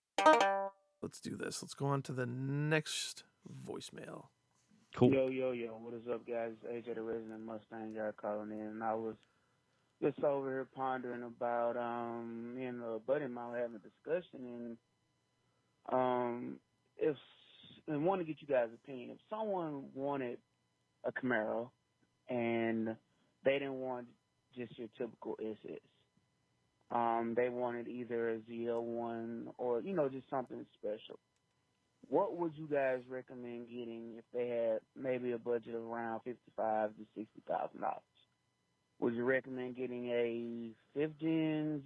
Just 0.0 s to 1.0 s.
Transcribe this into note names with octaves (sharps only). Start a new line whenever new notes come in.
G3
D#4
A#3
G3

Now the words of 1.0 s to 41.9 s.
let's do this let's go on to the next voicemail Cool. Yo, yo, yo, what is up, guys? AJ the Resident Mustang guy calling in. And I was just over here pondering about, um, me and a buddy of mine were having a discussion, and, um, if, and want to get you guys' opinion. If someone wanted a Camaro and they didn't want just your typical SS, um, they wanted either a ZL1 or, you know, just something special what would you guys recommend getting if they had maybe a budget of around fifty-five to sixty thousand dollars? Would you recommend getting a fifth gen